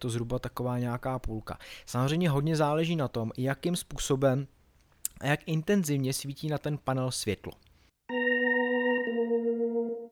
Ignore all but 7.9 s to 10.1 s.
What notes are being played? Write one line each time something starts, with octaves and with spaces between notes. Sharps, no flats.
B3 A#5
A#3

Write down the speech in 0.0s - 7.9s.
to zhruba taková nějaká půlka. Samozřejmě hodně záleží na tom, jakým způsobem a jak intenzivně svítí na ten panel světlo.